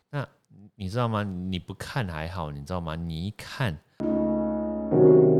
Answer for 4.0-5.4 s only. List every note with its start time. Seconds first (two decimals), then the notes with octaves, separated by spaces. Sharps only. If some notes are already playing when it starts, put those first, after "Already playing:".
Already playing: C#2 C#3 A3 D#4
4.91 C3 D#3 F#3 C#4 F#4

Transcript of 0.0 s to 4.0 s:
那你知道吗？你不看还好，你知道吗？你一看。